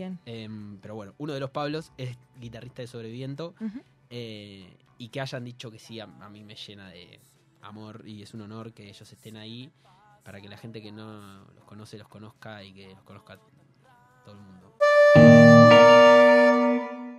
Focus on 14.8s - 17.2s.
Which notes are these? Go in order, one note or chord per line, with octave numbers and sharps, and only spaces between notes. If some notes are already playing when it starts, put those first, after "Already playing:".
D5
A#2 D#3
B3 A#4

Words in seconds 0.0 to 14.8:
bien. Em, pero bueno, uno de los Pablos es guitarrista de Sobreviento. Ujú. eh, y que hayan dicho que sí, a, a mí me llena de amor y es un honor que ellos estén ahí para que la gente que no los conoce los conozca y que los conozca todo el mundo.